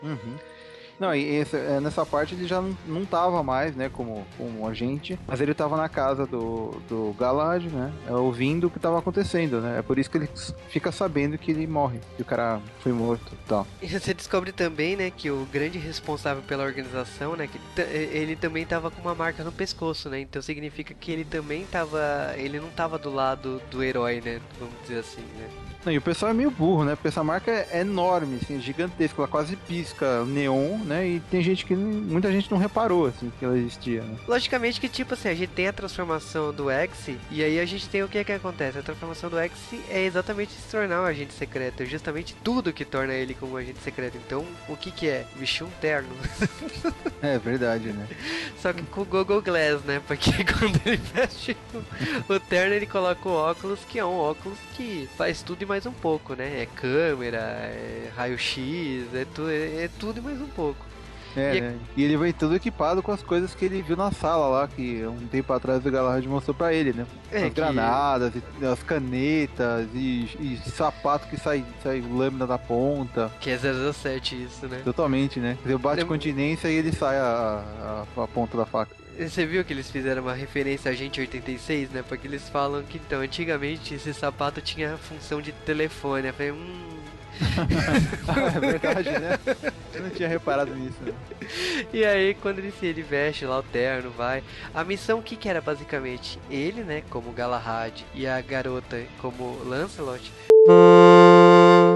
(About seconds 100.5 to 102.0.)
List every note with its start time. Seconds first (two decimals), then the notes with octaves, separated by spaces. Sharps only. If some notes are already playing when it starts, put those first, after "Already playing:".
Already playing: A4
100.68 F3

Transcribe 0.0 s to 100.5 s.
Uhum. Não, e esse- é, nessa parte ele já não, não tava mais, né, como, como agente, mas ele tava na casa do, do Galad, né, é, ouvindo o que tava acontecendo, né, é por isso que ele fica sabendo que ele morre, que o cara foi morto e tal. E você descobre também, né, que o grande responsável pela organização, né, que ele também tava com uma marca no pescoço, né? Então significa que ele também tava, ele não tava do lado do herói, né? Vamos dizer assim, né? Não, e o pessoal é meio burro, né, porque essa marca é enorme, assim, gigantesca, ela quase pisca neon, né, e tem gente que, muita gente não reparou, assim, que ela existia, né. Logicamente que, tipo assim, a gente tem a transformação do X, e aí a gente tem o que que acontece? A transformação do X é exatamente se tornar um agente secreto, é justamente tudo que torna ele como um agente secreto. Então, o que que é? Vestir um terno. É verdade, né. Só que com o Google Glass, né? Porque quando ele veste o, o terno, ele coloca o óculos, que é um óculos que faz tudo e mais um pouco, né? É câmera, é raio-x, é, tu, é, é tudo e mais um pouco. É, E- né? E ele vem todo equipado com as coisas que ele viu na sala lá, que um tempo atrás o Galahad mostrou pra ele, né? É, as granadas, as canetas e, e sapato que sai, sai lâmina da ponta. Que é 007 isso, né? Totalmente, né? Você bate Lembra- continência e ele sai a, a, a ponta da faca. Você viu que eles fizeram uma referência a gente 86, né? Porque eles falam que então, antigamente esse sapato tinha função de telefone. Eu falei, hum. é verdade, né? Eu não tinha reparado nisso. Né? E aí, quando ele, se- ele veste lá o terno, vai. A missão, o que, que era basicamente? Ele, né, como Galahad, e a garota como Lancelot,